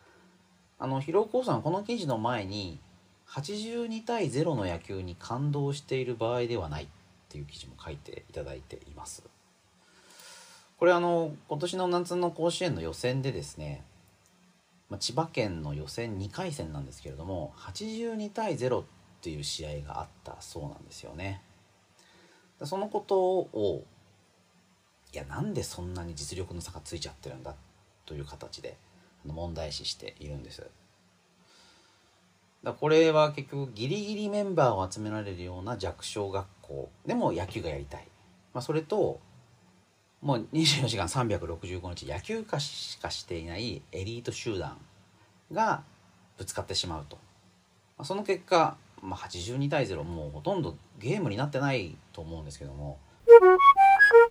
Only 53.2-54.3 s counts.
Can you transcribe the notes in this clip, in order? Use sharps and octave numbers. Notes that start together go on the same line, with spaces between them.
A#4
F#4
C#6
G5
G#6
A#4